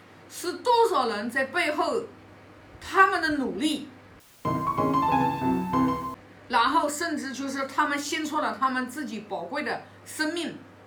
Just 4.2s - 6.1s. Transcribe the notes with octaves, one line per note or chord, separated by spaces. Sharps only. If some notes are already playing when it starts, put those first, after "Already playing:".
C2 C3 D#3 C6
C#6
C3 D#3 G#3 C#4 C6
C6
A5
C#2 C3 E3 G#5
A5
C2 C3 F#3
C2 C3 E3 C6
C6